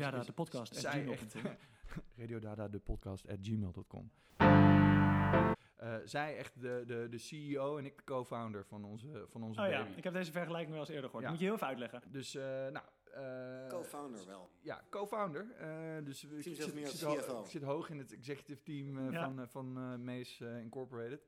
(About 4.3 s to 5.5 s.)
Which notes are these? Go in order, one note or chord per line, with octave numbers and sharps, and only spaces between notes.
G1 G2 D3 F3
C3 F3 A3 E4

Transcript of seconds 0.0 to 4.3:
is- Dada, is de podcast, at zij gmail.com. echt, Radio Dada, de podcast, at gmail.com.